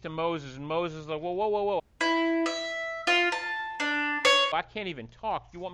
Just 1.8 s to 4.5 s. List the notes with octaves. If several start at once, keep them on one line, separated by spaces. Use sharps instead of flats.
E4
E5
F4
A5
D4
C#5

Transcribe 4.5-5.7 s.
I can't even talk. You want